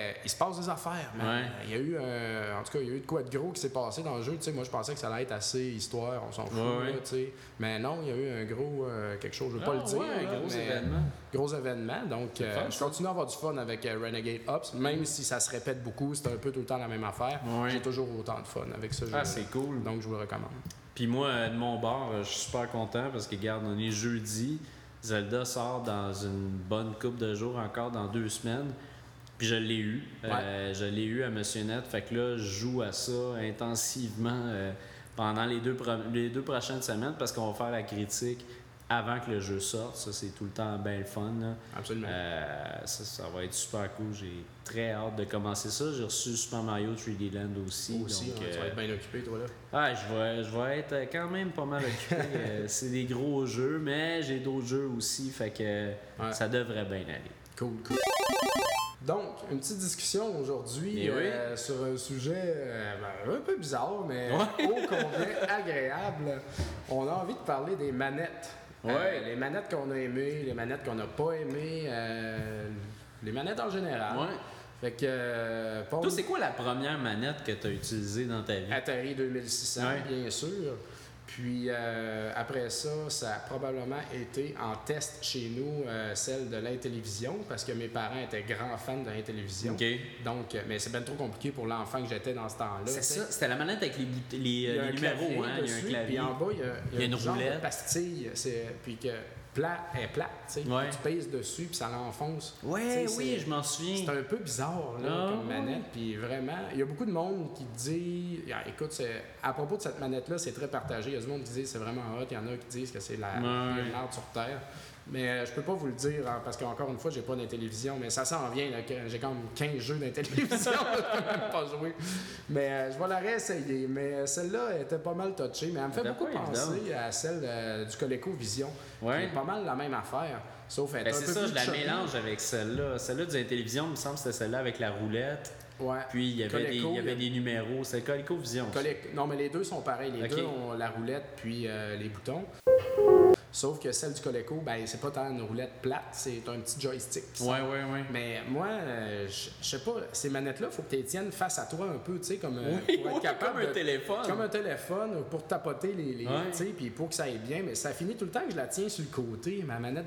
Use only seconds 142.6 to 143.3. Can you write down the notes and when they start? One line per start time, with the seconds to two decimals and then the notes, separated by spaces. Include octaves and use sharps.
142.67 C5
142.97 G#4
143.08 F#4
143.17 F4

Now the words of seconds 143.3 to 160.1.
Sauf que celle du Coleco, ben, c'est pas tant une roulette plate, c'est un petit joystick. qui Ouais, ouais, ouais. Mais moi, euh, je sais pas, ces manettes-là, faut que tu les tiennes face à toi un peu, tu sais, comme euh, Oui, pour être oui, capable comme un téléphone. Comme un téléphone pour tapoter les, les Ouais. tu sais, puis pour que ça aille bien. Mais ça finit tout le temps que je la tiens sur le côté, ma manette